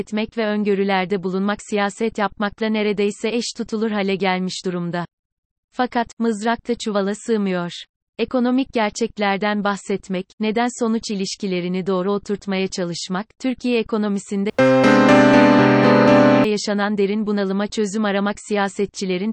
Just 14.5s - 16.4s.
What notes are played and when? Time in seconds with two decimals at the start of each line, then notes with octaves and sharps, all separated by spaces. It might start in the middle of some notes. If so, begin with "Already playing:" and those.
14.59 C3 C4 C5
14.84 G#3 B3 C4 D4 C5
15.08 C3 D4 D5
15.33 G#3 B3 D4
15.59 C3
15.83 G#3 B3 D4
16.07 C3 D4 D5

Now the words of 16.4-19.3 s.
yaşanan derin bunalıma çözüm aramak siyasetçilerin